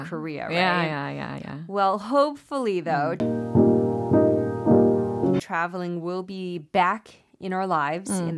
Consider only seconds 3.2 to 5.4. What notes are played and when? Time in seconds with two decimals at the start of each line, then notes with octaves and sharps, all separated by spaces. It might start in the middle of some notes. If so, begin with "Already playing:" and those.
Already playing: A#2 G3 A#3 D#4
3.55 A#2 G3 A#3 D#4
4.11 A#2 G3 A#3 D#4
4.66 A#2 G3 A#3 D#4
5.22 C#3 F#3